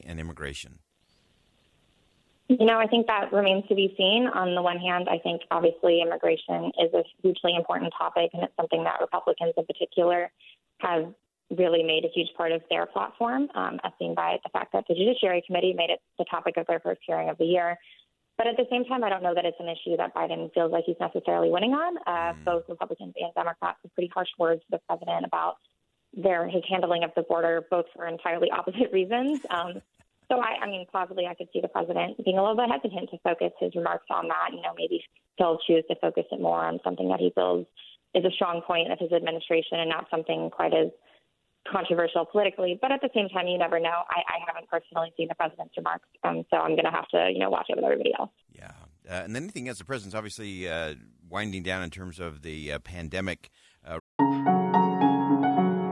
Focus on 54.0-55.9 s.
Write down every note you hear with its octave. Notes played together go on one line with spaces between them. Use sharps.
C#3 A#5
F#3 F#5
F#3 A#5
C#3 G#5
C#3
F#5
F#3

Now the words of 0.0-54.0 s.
and immigration? You know, I think that remains to be seen. On the one hand, I think obviously immigration is a hugely important topic, and it's something that Republicans in particular have really made a huge part of their platform, um, as seen by the fact that the Judiciary Committee made it the topic of their first hearing of the year. But at the same time, I don't know that it's an issue that Biden feels like he's necessarily winning on. Uh, mm. Both Republicans and Democrats have pretty harsh words to the president about their his handling of the border, both for entirely opposite reasons. Um, so I, I mean, plausibly, I could see the president being a little bit hesitant to focus his remarks on that. You know, maybe he'll choose to focus it more on something that he feels is a strong point of his administration and not something quite as controversial politically. But at the same time, you never know. I, I haven't personally seen the president's remarks, um, so I'm going to have to, you know, watch it with everybody else. Yeah, uh, and then anything else? The president's obviously uh, winding down in terms of the uh, pandemic uh,